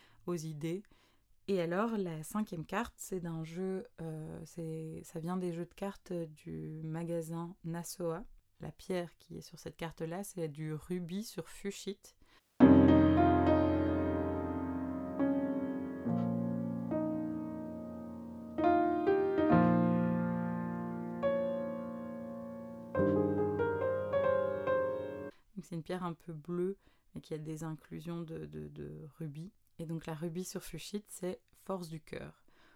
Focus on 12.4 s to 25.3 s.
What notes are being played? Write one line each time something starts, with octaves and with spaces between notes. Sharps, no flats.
F2 C3 D#3 G3 C#4
D#4
F4
D#4
C#4
A#2 F3
D#4
D#4
F4
G4
D#4
A#2 F3 F4
C#5
G2 D#3 G3 C5
G#4
G#4
A#4
C5
C#5
C5
C5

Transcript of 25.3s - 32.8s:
Donc c'est une pierre un peu bleue, mais qui a des inclusions de, rubis. Et donc la rubis sur fuchsite, c'est force du cœur.